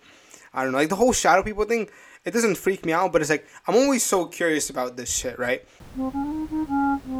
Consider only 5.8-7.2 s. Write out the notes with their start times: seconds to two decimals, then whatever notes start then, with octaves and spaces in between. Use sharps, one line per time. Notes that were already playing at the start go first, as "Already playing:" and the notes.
5.95 C4
6.13 C#4
6.24 D4
6.31 D#4
6.50 D#4
6.68 C#4
7.04 C4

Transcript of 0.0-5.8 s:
I don't know. Like the whole shadow people thing. It doesn't freak me out, but it's like I'm always so curious about this shit, right?